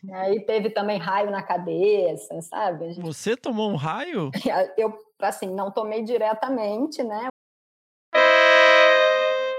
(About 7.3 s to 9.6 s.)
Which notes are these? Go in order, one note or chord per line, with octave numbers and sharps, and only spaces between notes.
E4 C5 D#5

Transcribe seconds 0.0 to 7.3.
Aí teve também raio na cabeça, sabe? Gente... Você tomou um raio? Eu, assim, não tomei diretamente, né?